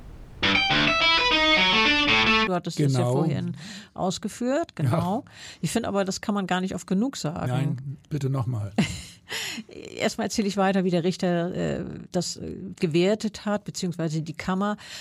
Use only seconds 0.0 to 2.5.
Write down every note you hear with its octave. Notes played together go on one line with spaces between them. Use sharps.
G2
G5
D2
E5
E4
B4
D#4
F#3
A3
D4
A2
A3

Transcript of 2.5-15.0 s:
Du hattest genau. das ja genau. vorhin ausgeführt. Genau. Ja. Ich finde aber, das kann man gar nicht oft genug sagen. Nein, bitte nochmal. Erstmal erzähle ich weiter, wie der Richter äh, das äh, gewertet hat, beziehungsweise die Kammer.